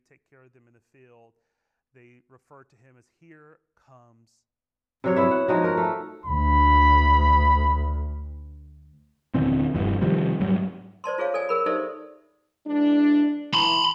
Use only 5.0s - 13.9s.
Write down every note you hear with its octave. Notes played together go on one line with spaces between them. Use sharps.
C3 F#3 C#5
B3 E4 E5
F#5
F3 G#3 D#4 F#4
A#4
A3
D2 B5
D#1 D3 E3 C4
F1 G2 E3
C3 D#3 F3 G3
G#2 F#3 G3
C5 D5 A5 C6
F4 G#4 C#5 F5
A4 D5 G#5
G#4 A#4 B5
D#4 G4 A4 C5 D5 E5
E3 G#3 D4
E3 B5 C6